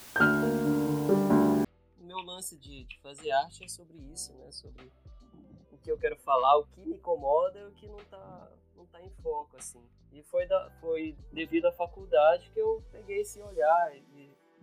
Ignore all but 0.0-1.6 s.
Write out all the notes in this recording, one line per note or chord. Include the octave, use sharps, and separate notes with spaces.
G6
D2 F6
A#3
D3
D3
G3
D2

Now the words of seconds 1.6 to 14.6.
meu lance de, de fazer arte é sobre isso, né? Sobre o que eu quero falar, o que me incomoda e o que não tá, não tá em foco, assim. E foi, da, foi devido à faculdade que eu peguei esse olhar e,